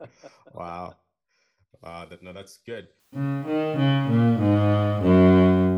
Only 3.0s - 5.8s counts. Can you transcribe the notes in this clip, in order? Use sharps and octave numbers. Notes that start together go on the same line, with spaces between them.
C#3
D#3
C#3
A#2
G#2
F#2